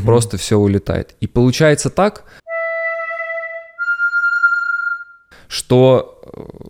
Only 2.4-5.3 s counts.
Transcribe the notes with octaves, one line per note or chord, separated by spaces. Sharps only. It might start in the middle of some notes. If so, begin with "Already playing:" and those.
E5
F6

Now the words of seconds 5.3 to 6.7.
что э,